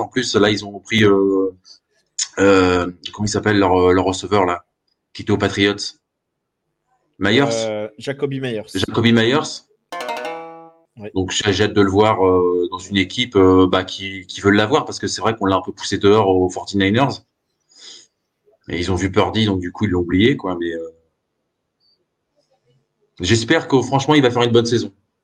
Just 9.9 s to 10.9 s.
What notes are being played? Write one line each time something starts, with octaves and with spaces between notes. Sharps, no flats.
F3
B2
A#3
B2
E3